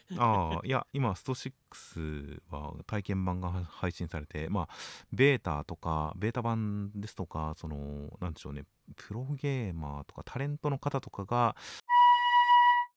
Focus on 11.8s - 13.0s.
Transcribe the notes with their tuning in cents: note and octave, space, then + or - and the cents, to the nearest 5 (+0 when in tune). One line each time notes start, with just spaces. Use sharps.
B5 -30